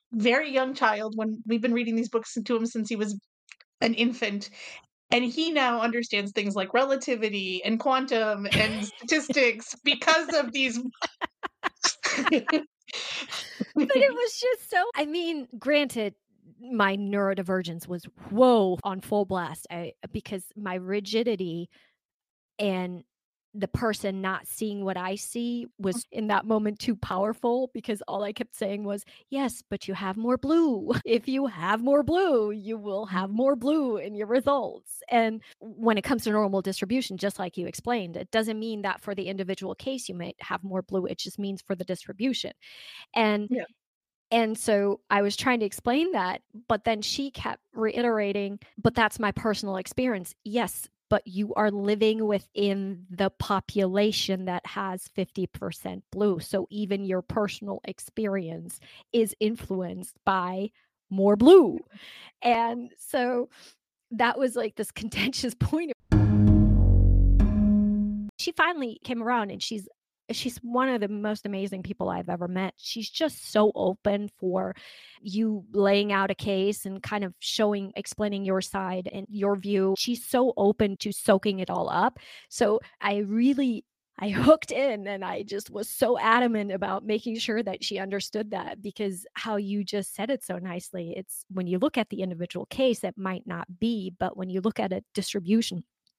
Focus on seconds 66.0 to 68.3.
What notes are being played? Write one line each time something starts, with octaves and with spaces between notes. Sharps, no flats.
G#2
F#1
G#3